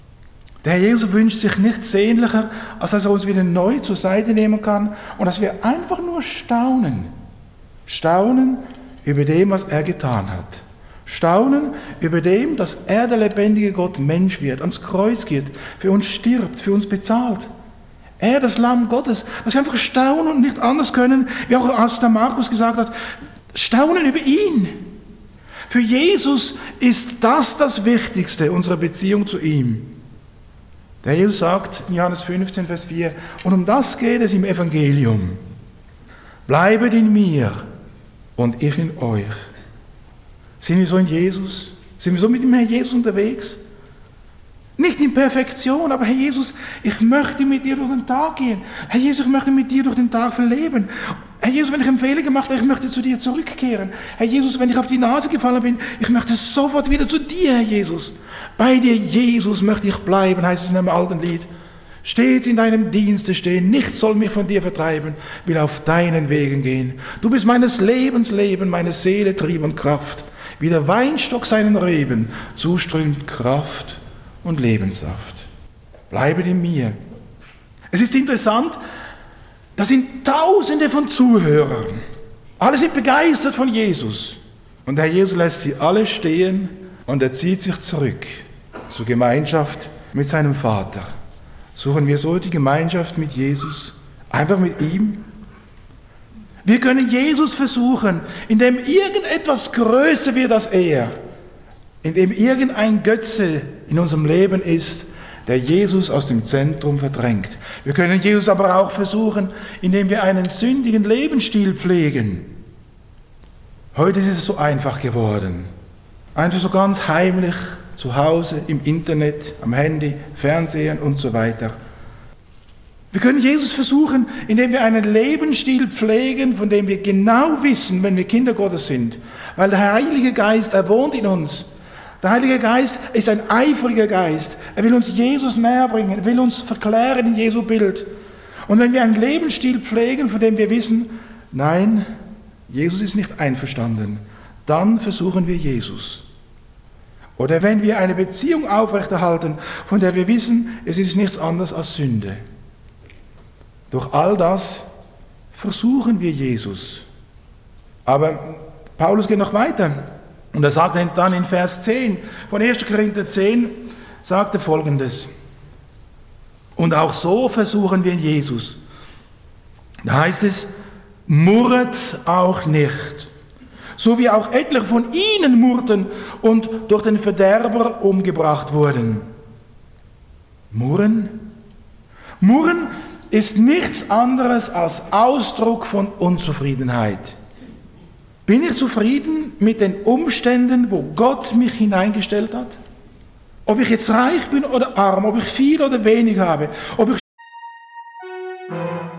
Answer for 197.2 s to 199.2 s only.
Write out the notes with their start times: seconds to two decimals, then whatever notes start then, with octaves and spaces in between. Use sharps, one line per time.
197.38 A#5
198.19 F#4 F#5
198.68 G#2 E3 F3 B4 C5 D#7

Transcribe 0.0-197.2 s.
Der Herr Jesus wünscht sich nichts sehnlicher, als dass er uns wieder neu zur Seite nehmen kann und dass wir einfach nur staunen. Staunen über dem, was er getan hat. Staunen über dem, dass er, der lebendige Gott, Mensch wird, ans Kreuz geht, für uns stirbt, für uns bezahlt. Er, das Lamm Gottes, dass wir einfach staunen und nicht anders können, wie auch als der Markus gesagt hat, Staunen über ihn. Für Jesus ist das das Wichtigste, unsere Beziehung zu ihm. Der Jesus sagt in Johannes 15, Vers 4, und um das geht es im Evangelium. Bleibet in mir und ich in euch. Sind wir so in Jesus? Sind wir so mit dem Herrn Jesus unterwegs? Nicht in Perfektion, aber Herr Jesus, ich möchte mit dir durch den Tag gehen. Herr Jesus, ich möchte mit dir durch den Tag verleben. Herr Jesus, wenn ich einen Fehler gemacht habe, ich möchte zu dir zurückkehren. Herr Jesus, wenn ich auf die Nase gefallen bin, ich möchte sofort wieder zu dir, Herr Jesus. Bei dir, Jesus, möchte ich bleiben, heißt es in einem alten Lied. Stets in deinem Dienste stehen, nichts soll mich von dir vertreiben, will auf deinen Wegen gehen. Du bist meines Lebens Leben, meine Seele, Trieb und Kraft. Wie der Weinstock seinen Reben zuströmt Kraft und Lebenssaft. Bleibet in mir. Es ist interessant, da sind Tausende von Zuhörern. Alle sind begeistert von Jesus. Und der Jesus lässt sie alle stehen und er zieht sich zurück zur Gemeinschaft mit seinem Vater. Suchen wir so die Gemeinschaft mit Jesus, einfach mit ihm? Wir können Jesus versuchen, indem irgendetwas größer wird als er, indem irgendein Götze in unserem Leben ist, der Jesus aus dem Zentrum verdrängt. Wir können Jesus aber auch versuchen, indem wir einen sündigen Lebensstil pflegen. Heute ist es so einfach geworden. Einfach so ganz heimlich zu Hause, im Internet, am Handy, Fernsehen und so weiter. Wir können Jesus versuchen, indem wir einen Lebensstil pflegen, von dem wir genau wissen, wenn wir Kinder Gottes sind. Weil der Heilige Geist, er wohnt in uns. Der Heilige Geist ist ein eifriger Geist. Er will uns Jesus näher bringen, er will uns verklären in Jesu Bild. Und wenn wir einen Lebensstil pflegen, von dem wir wissen, nein, Jesus ist nicht einverstanden, dann versuchen wir Jesus. Oder wenn wir eine Beziehung aufrechterhalten, von der wir wissen, es ist nichts anderes als Sünde. Durch all das versuchen wir Jesus. Aber Paulus geht noch weiter. Und er sagt dann in Vers 10 von 1. Korinther 10, sagt er folgendes. Und auch so versuchen wir in Jesus. Da heißt es, murret auch nicht, so wie auch etliche von ihnen murrten und durch den Verderber umgebracht wurden. Murren? Murren ist nichts anderes als Ausdruck von Unzufriedenheit. Bin ich zufrieden mit den Umständen, wo Gott mich hineingestellt hat? Ob ich jetzt reich bin oder arm, ob ich viel oder wenig habe, ob ich